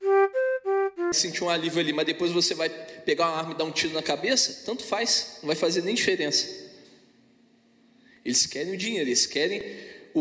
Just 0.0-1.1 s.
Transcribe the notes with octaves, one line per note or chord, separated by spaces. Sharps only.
G4
C5
G4
F4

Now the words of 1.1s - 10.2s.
sentir um alívio ali, mas depois você vai pegar uma arma e dar um tiro na cabeça, tanto faz, não vai fazer nem diferença. Eles querem o dinheiro, eles querem o.